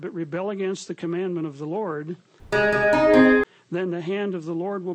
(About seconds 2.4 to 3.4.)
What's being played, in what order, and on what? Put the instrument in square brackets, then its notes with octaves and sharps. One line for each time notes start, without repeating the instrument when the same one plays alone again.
[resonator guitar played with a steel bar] G#3 [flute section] G#5
[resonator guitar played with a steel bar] G#3
[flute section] D#5
[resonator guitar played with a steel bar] D#4
[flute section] G#4
[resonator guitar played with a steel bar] C4